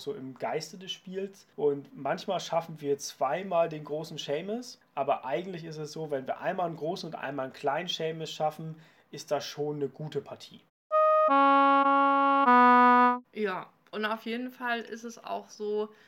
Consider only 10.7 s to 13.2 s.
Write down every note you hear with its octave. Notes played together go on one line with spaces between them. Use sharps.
D#5
C#4
C#4
B3